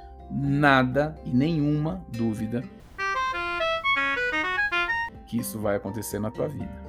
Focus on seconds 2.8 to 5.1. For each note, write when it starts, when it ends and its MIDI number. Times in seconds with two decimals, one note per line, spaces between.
2.99 3.11 67
3.15 3.32 72
3.33 3.58 65
3.60 3.77 76
3.85 3.92 85
3.97 4.16 61
4.16 4.27 71
4.32 4.40 63
4.44 4.57 66
4.58 4.67 80
4.72 4.83 65
4.89 5.04 82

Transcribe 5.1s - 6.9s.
que isso vai acontecer na tua vida,